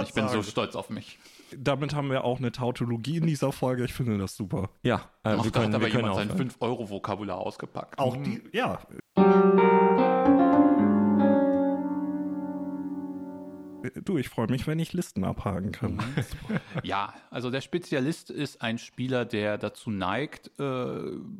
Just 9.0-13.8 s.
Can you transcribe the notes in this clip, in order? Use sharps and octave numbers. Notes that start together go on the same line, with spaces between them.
F#3 G3
A#4
C4
C#4
F4
D4
G#2
C#4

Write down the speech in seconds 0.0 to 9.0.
Ich bin sagen. so stolz auf mich. Damit haben wir auch eine Tautologie in dieser Folge. Ich finde das super. Ja, äh, Ach, wir können, da hat aber jemand sein 5-Euro-Vokabular ausgepackt. Auch die, ja,